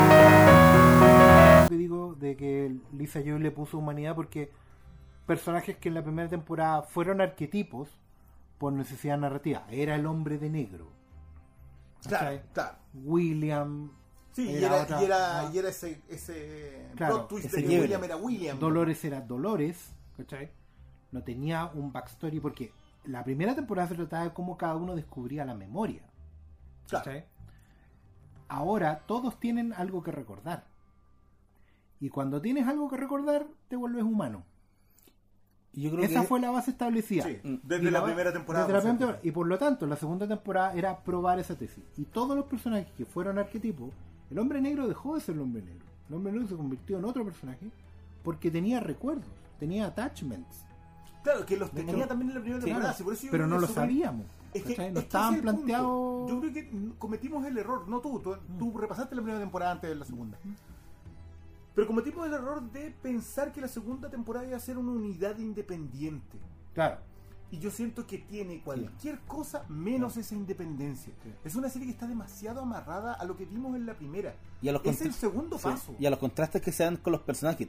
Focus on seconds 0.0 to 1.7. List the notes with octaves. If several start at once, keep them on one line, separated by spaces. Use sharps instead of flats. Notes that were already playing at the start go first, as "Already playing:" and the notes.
Already playing: G#2 D#3 F#3 D#5
D#5
G#2
D#5
E2 C#5
B2
F#3 D#5
C#5
E2
E5
D#5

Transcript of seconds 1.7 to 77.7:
que digo de que Lisa Joy le puso humanidad porque personajes que en la primera temporada fueron arquetipos por necesidad narrativa. Era el hombre de negro. Claro, claro. William. Sí, y era otra- y era, y era ese, ese Claro, plot twist ese de que quiebre. William era William. Dolores era Dolores. ¿cachai? No tenía un backstory porque la primera temporada se trataba de cómo cada uno descubría la memoria. Claro. ¿cachai? Ahora todos tienen algo que recordar. Y cuando tienes algo que recordar, te vuelves humano. Y yo creo Esa que fue la base establecida. Sí, Mm. desde la primera temporada. desde la primera temporada. Y por lo tanto, la segunda temporada era probar esa tesis. Y todos los personajes que fueron arquetipos, el hombre negro dejó de ser el hombre negro. El hombre negro se convirtió en otro personaje porque tenía recuerdos, tenía attachments. Claro, que los tenía también en la primera temporada. sí, pero no lo sabíamos. Es que, no estaban ese es punto. planteados. Yo creo que cometimos el error, no tú, tú, tú repasaste la primera temporada antes de la segunda. Pero cometimos el error de pensar que la segunda temporada iba a ser una unidad independiente. Claro. Y yo siento que tiene cualquier cosa menos esa independencia. Es una serie que está demasiado amarrada a lo que vimos en la primera. Y a los es el segundo paso. Y a los contrastes que se dan con los personajes.